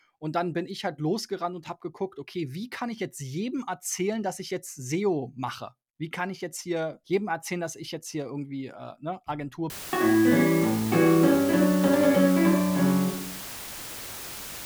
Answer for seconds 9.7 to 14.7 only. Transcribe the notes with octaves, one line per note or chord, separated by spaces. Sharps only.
F#4
A2 E4
B3
E3 G3 C#4
A2
E3 G3 F#4
G2 C#4
E4
F#3 D4
G2 C#4
D4
C#4
F#3 C#4
E4
F#2 D4
C#3 F#3